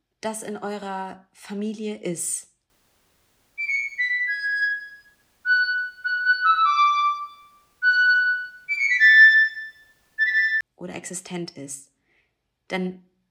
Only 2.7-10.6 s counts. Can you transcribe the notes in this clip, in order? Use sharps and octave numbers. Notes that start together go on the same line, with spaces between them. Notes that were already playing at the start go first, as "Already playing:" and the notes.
D7
C#7
B6
G#6
F#6
F#6
F#6
E6
E6
D6
F#6
D7
C#7
B6
A6
A6
B6
A6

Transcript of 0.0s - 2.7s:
das in eurer Familie ist